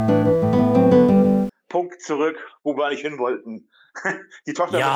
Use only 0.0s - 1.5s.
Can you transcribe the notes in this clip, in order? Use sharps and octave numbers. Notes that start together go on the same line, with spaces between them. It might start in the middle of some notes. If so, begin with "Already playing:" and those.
Already playing: A2
E3 D4
E3
A2
B3
A2
F#3 C4
D3 B3
D3 G3
G3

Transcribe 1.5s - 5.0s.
Punkt zurück, wo wir eigentlich hin wollten. Die Tochter Ja.